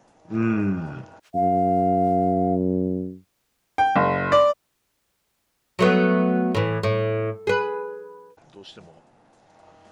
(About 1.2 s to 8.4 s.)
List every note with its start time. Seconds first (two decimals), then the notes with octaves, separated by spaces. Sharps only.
1.35 F#2 F5
3.78 G5
3.96 F#1
4.32 D5
5.79 F#3 A3 B3
6.55 A2 E3
6.83 A2
7.47 G#4 B4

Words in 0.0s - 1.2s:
うん。